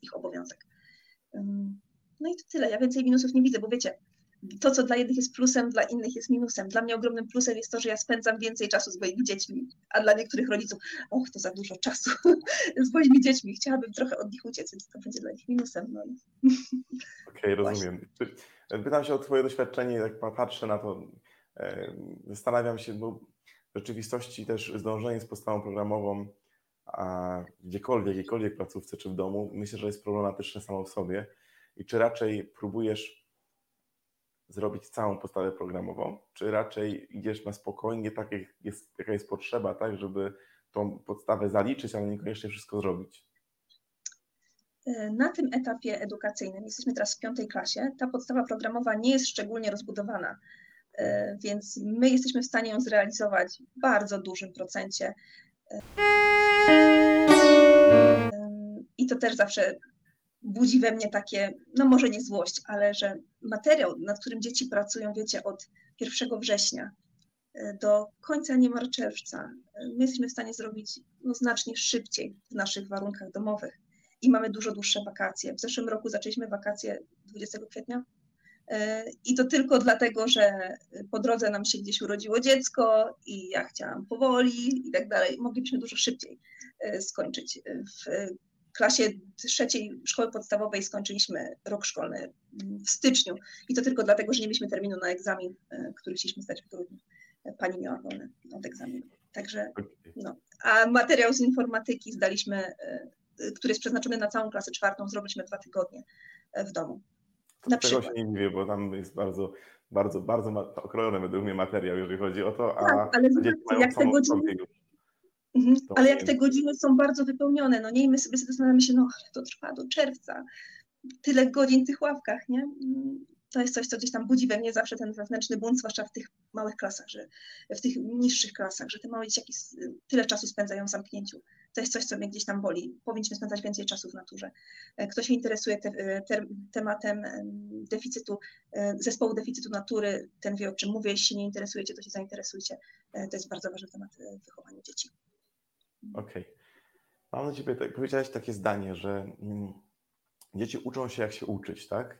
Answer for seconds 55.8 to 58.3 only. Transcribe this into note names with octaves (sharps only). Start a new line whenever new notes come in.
G#4
D#4
D4 F#4
A2 A#3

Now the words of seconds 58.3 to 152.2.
i to też zawsze budzi we mnie takie, no może nie złość, ale że materiał, nad którym dzieci pracują, wiecie, od 1 września e, do końca niemal czerwca, e, my jesteśmy w stanie zrobić no, znacznie szybciej w naszych warunkach domowych i mamy dużo dłuższe wakacje. W zeszłym roku zaczęliśmy wakacje 20 kwietnia e, i to tylko dlatego, że po drodze nam się gdzieś urodziło dziecko i ja chciałam powoli i tak dalej. Moglibyśmy dużo szybciej skończyć. W klasie trzeciej szkoły podstawowej skończyliśmy rok szkolny w styczniu i to tylko dlatego, że nie mieliśmy terminu na egzamin, e, który chcieliśmy zdać w grudniu. Pani miała wolny od egzaminu. Także, no. A materiał z informatyki zdaliśmy, e, który jest przeznaczony na całą klasę czwartą, zrobiliśmy dwa tygodnie e, w domu. Na tego przykład. się nie dziwię, bo tam jest bardzo, bardzo, bardzo okrojony według mnie materiał, jeżeli chodzi o to, a tak, ale zobaczcie, jak te godziny, Mhm. Ale jak te godziny są bardzo wypełnione, no nie, i my sobie zastanawiamy się, no ale to trwa do czerwca, tyle godzin w tych ławkach, nie? To jest coś, co gdzieś tam budzi we mnie zawsze ten wewnętrzny bunt, zwłaszcza w tych małych klasach, że w tych niższych klasach, że te małe dzieciaki tyle czasu spędzają w zamknięciu. To jest coś, co mnie gdzieś tam boli. Powinniśmy spędzać więcej czasu w naturze. E, kto się interesuje te, e, te, tematem deficytu, e, zespołu deficytu natury, ten wie o czym mówię. Jeśli nie interesujecie, to się zainteresujcie. To jest bardzo ważny temat wychowania dzieci. Okej. Okay. Mam na ciebie, tak, powiedziałeś takie zdanie, że mm, dzieci uczą się jak się uczyć, tak?